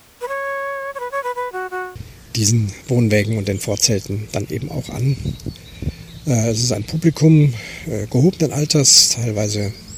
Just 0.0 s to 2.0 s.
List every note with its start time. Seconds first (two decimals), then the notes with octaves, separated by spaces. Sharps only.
0.21 B4
0.28 C#5
0.94 C#5
1.00 B4
1.11 C#5
1.23 B4
1.35 B4
1.52 F#4
1.71 F#4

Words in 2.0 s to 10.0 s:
diesen Wohnwägen und den Vorzelten dann eben auch an. Äh, es ist ein Publikum äh, gehobenen Alters, teilweise